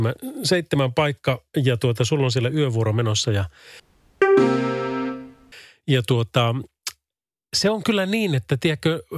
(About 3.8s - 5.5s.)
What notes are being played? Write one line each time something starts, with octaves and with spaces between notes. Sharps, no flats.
G4
C3 A#3